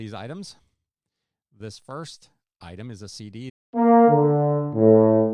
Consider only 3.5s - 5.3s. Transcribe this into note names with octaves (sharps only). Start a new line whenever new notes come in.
A#3
D3
A2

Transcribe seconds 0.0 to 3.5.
these items. This first item is a CD.